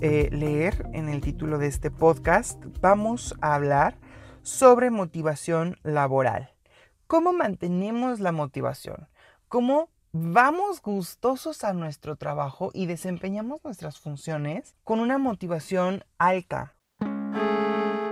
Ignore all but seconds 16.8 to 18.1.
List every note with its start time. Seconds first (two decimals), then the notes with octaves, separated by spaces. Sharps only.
17.01 G#3 C#4
17.34 A3 G#4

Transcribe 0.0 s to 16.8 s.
eh, leer en el título de este podcast, vamos a hablar sobre motivación laboral. ¿Cómo mantenemos la motivación? ¿Cómo vamos gustosos a nuestro trabajo y desempeñamos nuestras funciones con una motivación alta.